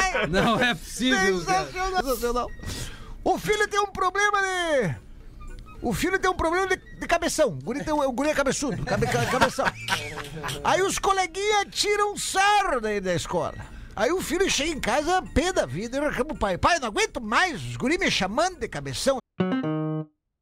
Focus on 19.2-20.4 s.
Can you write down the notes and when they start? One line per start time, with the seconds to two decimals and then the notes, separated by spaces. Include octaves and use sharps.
19.40 F#3
19.52 C4
19.63 D#3